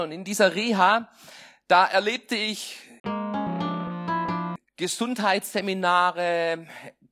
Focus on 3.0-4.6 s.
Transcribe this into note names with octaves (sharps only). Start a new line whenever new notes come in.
G#3 A#3
C#4
F3
D4
F3
E4
F3 D4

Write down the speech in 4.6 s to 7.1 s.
Gesundheitsseminare,